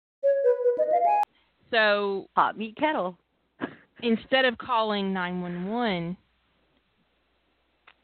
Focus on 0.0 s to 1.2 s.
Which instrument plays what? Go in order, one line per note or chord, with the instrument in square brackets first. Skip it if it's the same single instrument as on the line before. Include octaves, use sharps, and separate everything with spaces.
[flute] C#5
B4
B4
D#5
F5
G#5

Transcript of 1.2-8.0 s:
So Hot meat kettle. instead of calling 911,